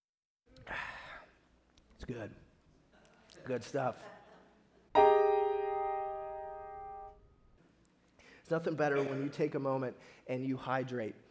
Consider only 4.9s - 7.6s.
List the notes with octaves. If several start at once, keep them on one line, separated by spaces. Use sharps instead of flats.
G4 G#4 D#5 G5 A#5